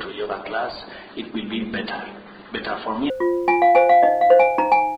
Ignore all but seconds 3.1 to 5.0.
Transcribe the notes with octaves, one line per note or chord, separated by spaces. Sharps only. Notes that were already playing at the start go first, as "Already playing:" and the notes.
Already playing: C5
F4
F4 G#5
F5
C5 G#5
F5
D#4 D#5
F5
C5
G#5
D#4 A#5
G#5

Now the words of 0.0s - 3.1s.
to yoga class, it will be better, better for me